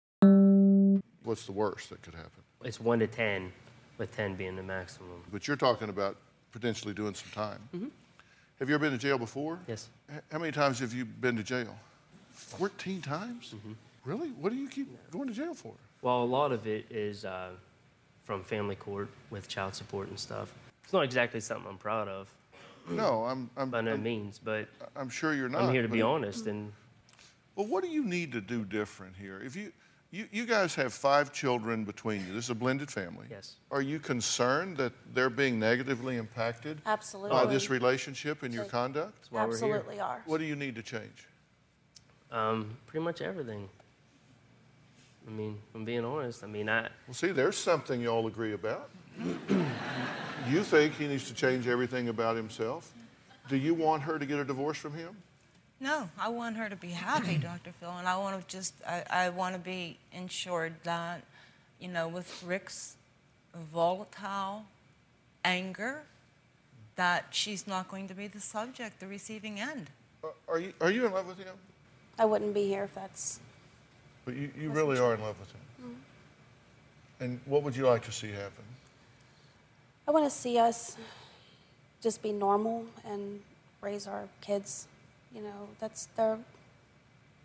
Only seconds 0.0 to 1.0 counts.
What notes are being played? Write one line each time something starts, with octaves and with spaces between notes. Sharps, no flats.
G3